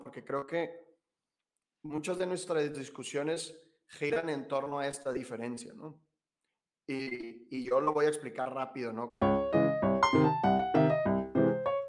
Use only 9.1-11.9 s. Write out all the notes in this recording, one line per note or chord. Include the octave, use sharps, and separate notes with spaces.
C#2 C#5
C#3 E3 G#3 D#5
C2 C#5
C6
C3 D#3
A5
C2 F#5
F#5
C3 D#3 E5
D#5
C2
C3 E3 G#3 C5
C#5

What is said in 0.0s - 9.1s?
Porque creo que muchas de nuestras discusiones giran en torno a esta diferencia, ¿no? Y, y yo lo voy a explicar rápido, ¿no?